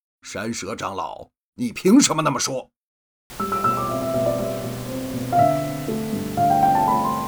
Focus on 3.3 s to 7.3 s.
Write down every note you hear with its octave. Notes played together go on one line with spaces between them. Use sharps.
G3 E6
E6
B2 E6
D6
C4 E5
E5
B2 E5
D5
G3 E5
B2
C4
B2
F5
D3 E5
C4
A3
G2
D3 F5
G5
C4 G5
A5
A3 B5
C6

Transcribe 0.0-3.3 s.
：“山蛇长老，你凭什么那么说？”